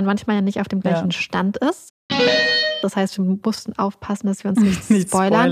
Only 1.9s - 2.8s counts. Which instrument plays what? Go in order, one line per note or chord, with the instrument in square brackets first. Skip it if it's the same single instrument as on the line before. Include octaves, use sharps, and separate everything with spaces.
[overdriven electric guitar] C#4
B4
D#5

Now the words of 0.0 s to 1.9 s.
manchmal ja nicht auf dem gleichen ja. Stand ist.